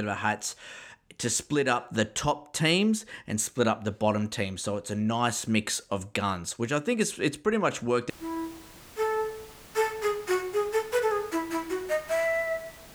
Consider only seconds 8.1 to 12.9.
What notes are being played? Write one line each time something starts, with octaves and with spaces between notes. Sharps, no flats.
E4
A4
A4
G#4
F#4
G#4
A4
B4
A4
G#4
E4
E4
F#4
D#5
E5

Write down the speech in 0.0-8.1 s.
of a hats to split up the top teams and split up the bottom teams. So it's a nice mix of guns, which I think is it's pretty much worked